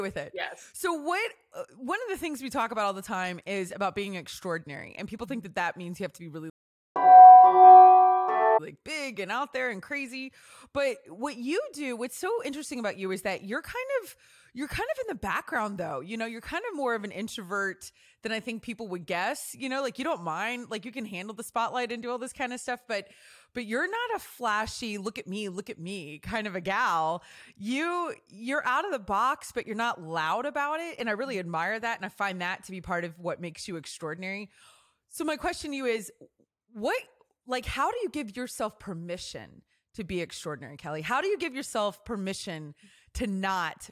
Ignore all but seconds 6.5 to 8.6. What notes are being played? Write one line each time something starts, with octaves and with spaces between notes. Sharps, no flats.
C#5 F#5 G5 B5
F#4 B5 C#6 D6
G5 G#5
A3 A4 E5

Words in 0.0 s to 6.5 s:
with it? Yes. So what uh, one of the things we talk about all the time is about being extraordinary and people think that that means you have to be really